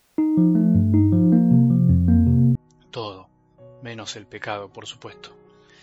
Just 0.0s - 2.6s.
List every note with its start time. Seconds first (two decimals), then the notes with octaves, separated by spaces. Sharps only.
0.18 D#4
0.37 F3
0.55 A3
0.75 G2
0.94 D#4
1.12 F3
1.32 A#3
1.51 C3
1.70 F3
1.89 F2
2.08 A#3
2.27 C3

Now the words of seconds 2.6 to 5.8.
todo, menos el pecado, por supuesto.